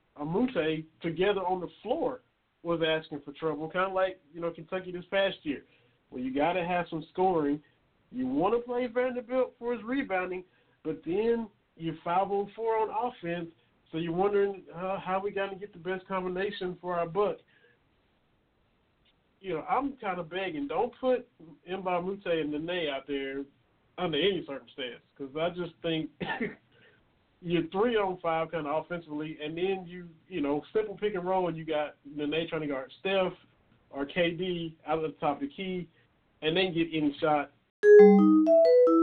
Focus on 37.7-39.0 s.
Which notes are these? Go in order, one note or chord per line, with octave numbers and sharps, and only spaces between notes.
G#4
G3
D#4
E5
B4
E4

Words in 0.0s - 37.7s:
a Moute together on the floor was asking for trouble, kind of like you know Kentucky this past year, where you got to have some scoring. You want to play Vanderbilt for his rebounding, but then you're five on four on offense, so you're wondering uh, how we got to get the best combination for our buck. You know, I'm kind of begging, don't put Moute and Nene out there under any circumstance, because I just think you're three on five kind of offensively, and then you you know simple pick and roll, and you got Nene trying to guard Steph or KD out of the top of the key, and then get any shot